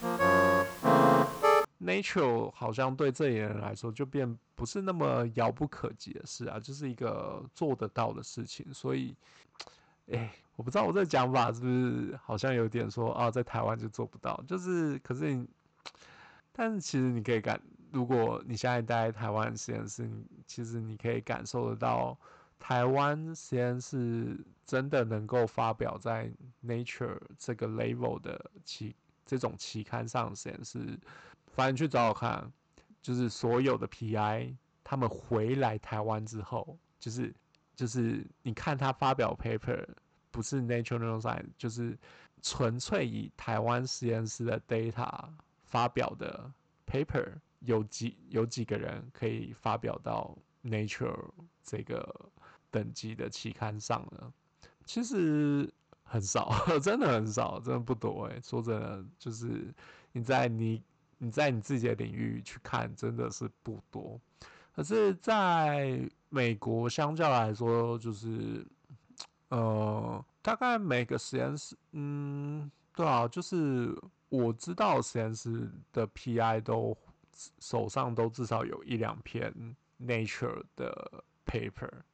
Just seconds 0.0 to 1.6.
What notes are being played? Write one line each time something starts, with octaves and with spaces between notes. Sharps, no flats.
F3 A#3
F#2 F3 C#5
C#3 E3 A3 A#3 C4
G#4 A4 D5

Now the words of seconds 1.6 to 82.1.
Nature 好像对这些人来说就变不是那么遥不可及的事啊，就是一个做得到的事情。所以，哎，我不知道我这讲法是不是好像有点说啊，在台湾就做不到，就是可是你，但是其实你可以感，如果你现在待在台湾实验室，你其实你可以感受得到。台湾实验室真的能够发表在 Nature 这个 level 的期这种期刊上实验室，反正去找找看，就是所有的 PI 他们回来台湾之后，就是 就是你看他发表 paper，不是 Nature Neuroscience，就是 纯粹以台湾实验室的 data 发表的 paper，有几有几个人可以发表到 Nature 这个等级的期刊上呢？其实很少， 真的很少，真的不多诶。说真的，就是你在你你在你自己的领域去看，真的是不多。可是，在美国相较来说，就是 呃，大概每个实验室，嗯，对啊，就是我知道实验室的 PI 都 手上都至少有一两篇 Nature 的 paper，